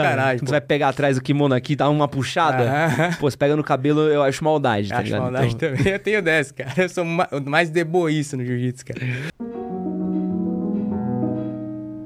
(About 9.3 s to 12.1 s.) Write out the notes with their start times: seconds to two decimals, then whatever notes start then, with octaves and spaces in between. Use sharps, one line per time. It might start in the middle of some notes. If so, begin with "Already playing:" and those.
9.40 A#3
9.54 F#4
9.69 F#3
9.85 D#4
10.00 F#3
10.15 D#4
10.30 A2
10.45 B3
10.61 G#3
10.76 B2
10.91 B2
11.07 B3
11.22 D#4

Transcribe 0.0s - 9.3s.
Sacanagem. Pô. Você vai pegar atrás do kimono aqui, dá uma puxada. Aham. Pô, você pega no cabelo, eu acho maldade, tá Acho ligado? maldade Então- também. Eu tenho dessa, cara. Eu sou mais deboíço no jiu-jitsu, cara.